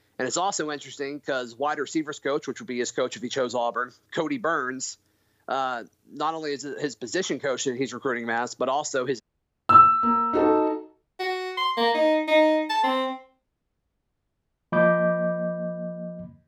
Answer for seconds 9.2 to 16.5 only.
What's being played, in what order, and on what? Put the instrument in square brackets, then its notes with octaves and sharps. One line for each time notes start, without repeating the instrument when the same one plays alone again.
[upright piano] E6
[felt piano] A#3
D#4 F#4 A4
[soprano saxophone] F#4
C6
A#3
D#4
D#4
A5
C4
[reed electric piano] F3 A#3 D#5 B5 D6 G6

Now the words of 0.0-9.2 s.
And it's also interesting because wide receivers coach, which would be his coach if he chose Auburn, Kodi Burns, uh, not only is it his position coach that he's recruiting mass, but also his